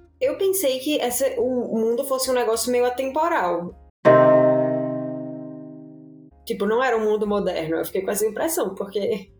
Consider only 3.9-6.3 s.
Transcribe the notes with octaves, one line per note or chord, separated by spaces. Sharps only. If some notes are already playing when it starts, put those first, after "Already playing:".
C3 D#3 C4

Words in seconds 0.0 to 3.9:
Eu pensei que essa, o mundo fosse um negócio meio atemporal.